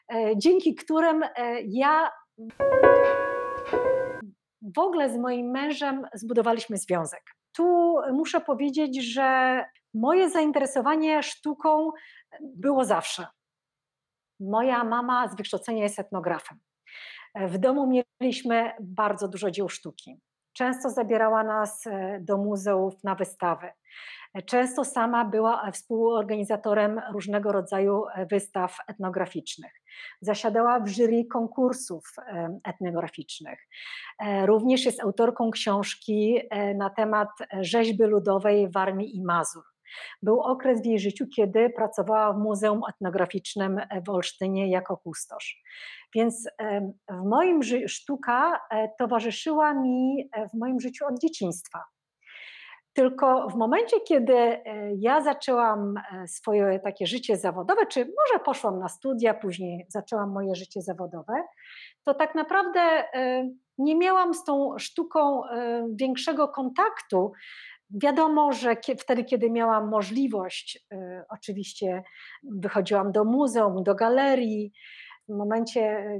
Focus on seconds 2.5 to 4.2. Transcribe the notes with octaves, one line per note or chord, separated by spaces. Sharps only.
C#5
C5
B4 C#5
B4
C5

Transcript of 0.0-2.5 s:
dzięki którym e, ja